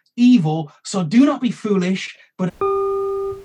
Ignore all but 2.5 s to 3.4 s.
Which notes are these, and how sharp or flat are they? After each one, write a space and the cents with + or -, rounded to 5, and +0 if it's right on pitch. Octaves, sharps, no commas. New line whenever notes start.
G4 +0 D#6 -40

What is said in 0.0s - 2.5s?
evil. So do not be foolish, but